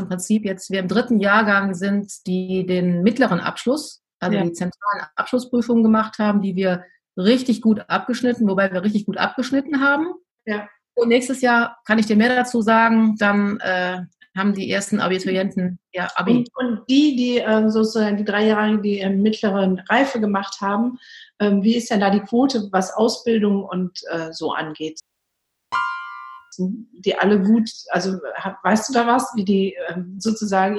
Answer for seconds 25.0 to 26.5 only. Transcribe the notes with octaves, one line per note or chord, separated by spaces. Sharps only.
B5 C6 D6 F6